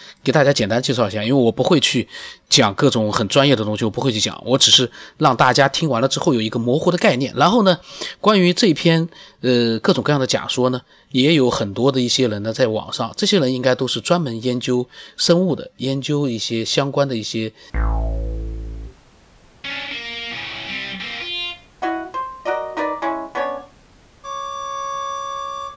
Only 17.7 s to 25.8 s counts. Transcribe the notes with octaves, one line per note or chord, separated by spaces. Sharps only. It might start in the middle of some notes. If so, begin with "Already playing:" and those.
A1
C#4 D4
A#3
A2 C#3
G3 C4
A#3 C4
F4
E4 F#4 D#5 F#5
C5
F#4 A#4 D5 D#5
D#4 A#4 B4 D5
G#3 C#4 E4
B3 C#4 D4 C#5
C#5 D6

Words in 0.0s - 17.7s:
给大家简单介绍一下，因为我不会去讲各种很专业的东西，我不会去讲，我只是让大家听完了之后有一个模糊的概念。然后呢，关于这篇呃各种各样的假说呢，也有很多的一些人呢在网上，这些人应该都是专门研究生物的，研究一些相关的一些